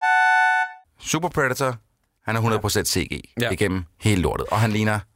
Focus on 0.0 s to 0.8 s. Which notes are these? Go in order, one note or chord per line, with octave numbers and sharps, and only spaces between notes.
F#5 A5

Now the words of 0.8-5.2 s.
Super Predator. Han er 100% CG Ja. ja. igennem hele lortet. Og han ligner